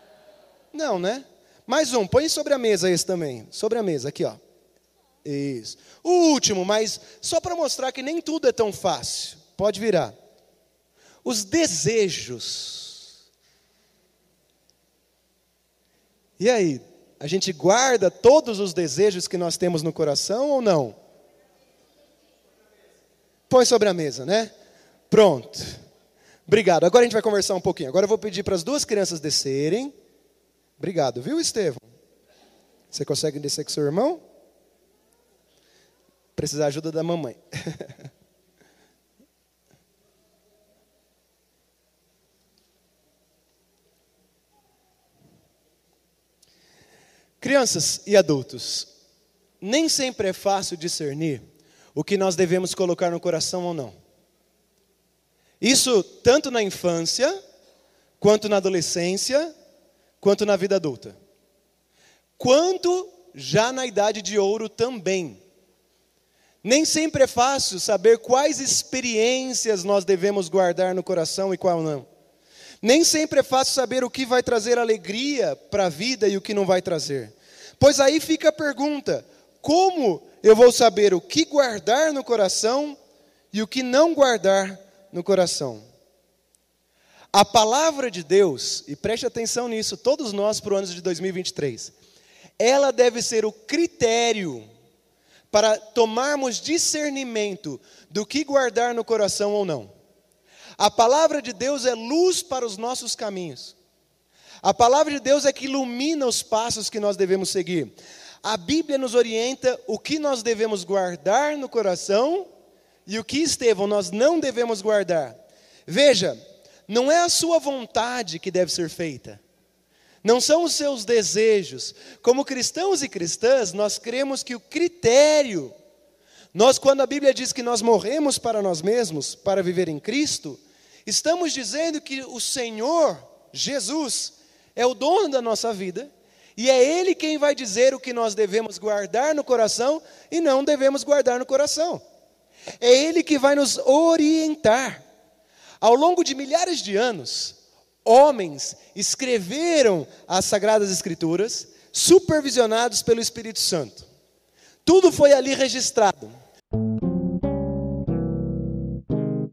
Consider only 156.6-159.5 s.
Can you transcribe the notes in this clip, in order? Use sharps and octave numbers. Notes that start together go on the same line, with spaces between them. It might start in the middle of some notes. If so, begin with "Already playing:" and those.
A2 A3
D1 F3 F#3 C4
C#2 G3 C#4
C2 E3 F#3 A#3
C3 D#3 G#3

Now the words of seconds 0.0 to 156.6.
Não, né? Mais um, põe sobre a mesa esse também. Sobre a mesa, aqui, ó. Isso. O último, mas só para mostrar que nem tudo é tão fácil. Pode virar. Os desejos. E aí, a gente guarda todos os desejos que nós temos no coração ou não? Põe sobre a mesa, né? Pronto. Obrigado. Agora a gente vai conversar um pouquinho. Agora eu vou pedir para as duas crianças descerem. Obrigado, viu, Estevão? Você consegue descer com seu irmão? Precisa da ajuda da mamãe. Crianças e adultos, nem sempre é fácil discernir o que nós devemos colocar no coração ou não. Isso tanto na infância, quanto na adolescência, quanto na vida adulta. Quanto já na idade de ouro também. Nem sempre é fácil saber quais experiências nós devemos guardar no coração e qual não. Nem sempre é fácil saber o que vai trazer alegria para a vida e o que não vai trazer. Pois aí fica a pergunta: como eu vou saber o que guardar no coração e o que não guardar no coração? A palavra de Deus, e preste atenção nisso, todos nós para o ano de 2023, ela deve ser o critério para tomarmos discernimento do que guardar no coração ou não. A palavra de Deus é luz para os nossos caminhos. A palavra de Deus é que ilumina os passos que nós devemos seguir. A Bíblia nos orienta o que nós devemos guardar no coração e o que, Estevão, nós não devemos guardar. Veja, não é a sua vontade que deve ser feita. Não são os seus desejos. Como cristãos e cristãs, nós cremos que o critério, nós, quando a Bíblia diz que nós morremos para nós mesmos, para viver em Cristo, estamos dizendo que o Senhor, Jesus, é o dono da nossa vida, e é Ele quem vai dizer o que nós devemos guardar no coração e não devemos guardar no coração. É Ele que vai nos orientar. Ao longo de milhares de anos, homens escreveram as Sagradas Escrituras, supervisionados pelo Espírito Santo. Tudo foi ali registrado.